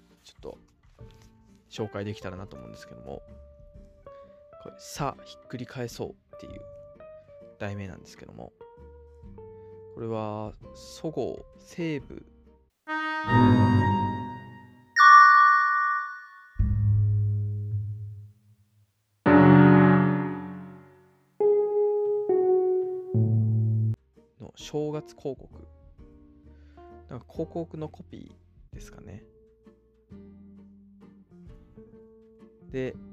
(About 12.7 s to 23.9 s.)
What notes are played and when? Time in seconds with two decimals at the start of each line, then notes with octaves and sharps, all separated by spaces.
12.88 D#4
13.28 G1 G#2 B2 A#5
14.96 C#6 D6 F#6 A6 A#6
16.59 G#2
19.26 F#2 C#3 F#3 D4
21.40 G#4
22.29 F#4
23.14 A2